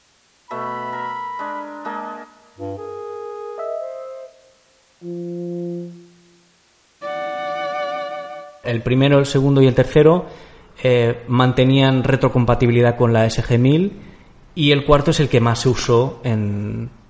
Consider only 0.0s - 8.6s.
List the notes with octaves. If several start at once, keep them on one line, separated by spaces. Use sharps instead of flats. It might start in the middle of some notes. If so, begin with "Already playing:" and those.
B2 A3 E5 B5
A#4
G#3 D4
G#3 A#3 A5
G2 F4
G#4 A#4
D#5 E5
C5
F3
D5 F#5